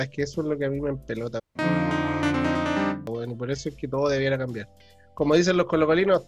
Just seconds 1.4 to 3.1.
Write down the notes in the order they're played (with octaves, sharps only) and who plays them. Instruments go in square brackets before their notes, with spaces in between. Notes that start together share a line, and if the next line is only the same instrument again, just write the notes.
[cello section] F2 D3 F3 [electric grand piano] D#4
[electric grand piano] D#4
D4
C4
D#4
D#4
D4
G3